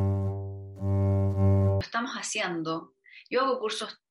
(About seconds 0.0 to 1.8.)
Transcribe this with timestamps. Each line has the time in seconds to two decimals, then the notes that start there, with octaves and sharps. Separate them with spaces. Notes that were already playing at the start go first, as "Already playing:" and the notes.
Already playing: G2
0.79 G2
1.36 G2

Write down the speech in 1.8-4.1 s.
estamos haciendo. Yo hago cursos